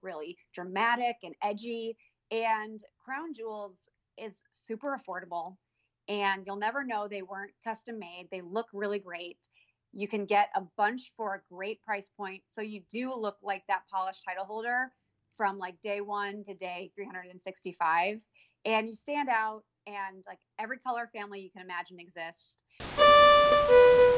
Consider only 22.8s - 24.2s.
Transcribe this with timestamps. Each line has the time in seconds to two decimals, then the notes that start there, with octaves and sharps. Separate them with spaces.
22.99 D5
23.70 B4